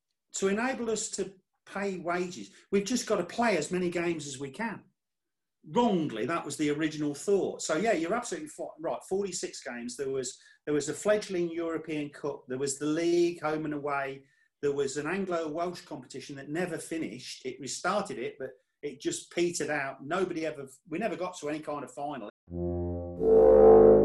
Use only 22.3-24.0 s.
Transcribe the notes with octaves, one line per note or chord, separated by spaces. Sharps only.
F2
G#1 A4